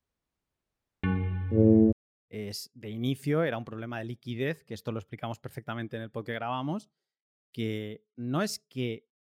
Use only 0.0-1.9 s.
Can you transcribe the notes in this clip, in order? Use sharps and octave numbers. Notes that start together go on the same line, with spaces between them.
F#2
A2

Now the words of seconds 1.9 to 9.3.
es de inicio era un problema de liquidez, que esto lo explicamos perfectamente en el podcast que grabamos, que no es que